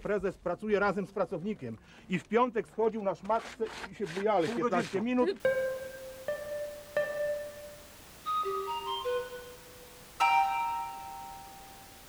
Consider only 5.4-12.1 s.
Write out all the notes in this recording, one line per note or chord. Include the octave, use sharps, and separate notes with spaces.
C5
D5
D5
D#6
G4
A#5
C6
B4
G5 A#5 E6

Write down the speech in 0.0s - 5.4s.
prezes pracuje razem z pracownikiem i w piątek wchodził na szmatce i się bujali 15 minut.